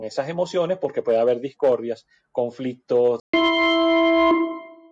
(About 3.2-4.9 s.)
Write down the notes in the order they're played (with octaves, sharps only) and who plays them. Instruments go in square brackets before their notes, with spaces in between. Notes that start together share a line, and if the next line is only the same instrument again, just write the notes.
[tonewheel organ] E4 C6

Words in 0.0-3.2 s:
esas emociones porque puede haber discordias, conflictos,